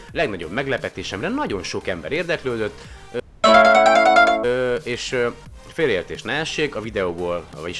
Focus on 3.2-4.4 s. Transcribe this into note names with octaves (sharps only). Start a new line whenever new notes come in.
A3 C#4 E4 E5
F5
F5
F#5
G5
F5
F#5
F5
F5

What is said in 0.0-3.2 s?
legnagyobb meglepetésemre nagyon sok ember érdeklődött,